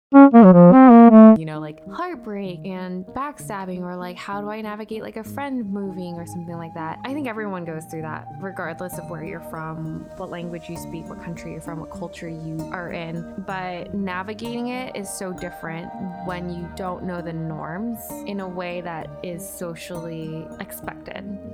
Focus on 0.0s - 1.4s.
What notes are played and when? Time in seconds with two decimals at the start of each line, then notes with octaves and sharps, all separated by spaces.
0.14 C#4
0.34 A#3
0.44 F#3
0.53 F3
0.72 C4
0.91 A#3
1.10 A3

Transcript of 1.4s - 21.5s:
you know, like heartbreak and backstabbing or like how do I navigate like a friend moving or something like that. I think everyone goes through that, regardless of where you're from, what language you speak, what country you're from, what culture you are in. But navigating it is so different when you don't know the norms in a way that is socially expected.